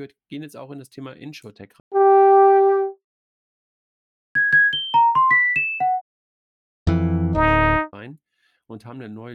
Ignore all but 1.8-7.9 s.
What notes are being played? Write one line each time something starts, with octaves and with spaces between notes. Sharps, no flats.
G4
G#6
G#6
G7
A#5
C6
B6
E7
F#5
F2 E3
D1 D#4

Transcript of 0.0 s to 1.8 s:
gehört. Gehen jetzt auch in das Thema InsurTech